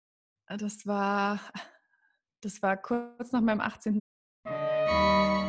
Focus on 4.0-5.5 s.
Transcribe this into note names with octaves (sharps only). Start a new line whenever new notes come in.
D3 D#5
D#2 G3 B5 C#6